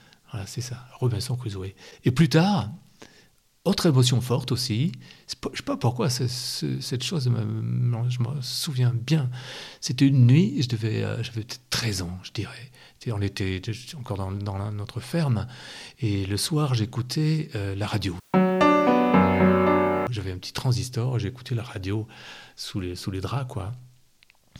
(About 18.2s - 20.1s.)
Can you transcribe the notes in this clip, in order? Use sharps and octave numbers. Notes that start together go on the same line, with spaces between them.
F#3
D4
B3
F#2
F#3
D4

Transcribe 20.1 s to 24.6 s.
J'avais un petit transistor, j'écoutais la radio sous les, sous les draps, quoi.